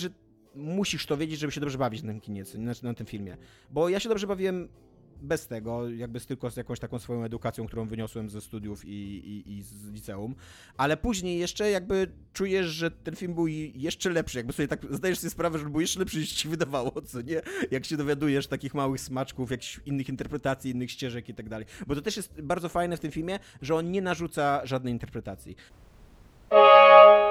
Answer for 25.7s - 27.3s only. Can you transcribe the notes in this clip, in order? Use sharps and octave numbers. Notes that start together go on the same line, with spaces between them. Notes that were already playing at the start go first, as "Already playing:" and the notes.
G#3 G#4 C#5 D#5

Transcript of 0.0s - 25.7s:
że musisz to wiedzieć, żeby się dobrze bawić na tym kinie, na, na tym filmie. Bo ja się dobrze bawiłem bez tego, jakby tylko z jakąś taką swoją edukacją, którą wyniosłem ze studiów i, i, i z liceum, ale później jeszcze jakby czujesz, że ten film był jeszcze lepszy, jakby sobie tak zdajesz sobie sprawę, że był jeszcze lepszy niż ci wydawało, co nie? Jak się dowiadujesz takich małych smaczków, jakichś innych interpretacji, innych ścieżek i tak dalej. Bo to też jest bardzo fajne w tym filmie, że on nie narzuca żadnej interpretacji.